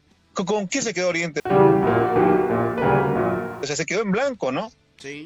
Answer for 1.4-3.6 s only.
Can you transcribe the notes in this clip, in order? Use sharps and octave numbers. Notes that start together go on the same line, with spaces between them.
F#4
E2 C#3 G3 G4
A#1 A#2 A#3 F#4
F#4
B1 B2 F#3 A#3 G4
A#1 A#2 A#3
B4
D2 C#3 G3 A#3 F#4 A#4
A#1 A#2 F#3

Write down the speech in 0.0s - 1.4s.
¿Con, con qué se quedó Oriente?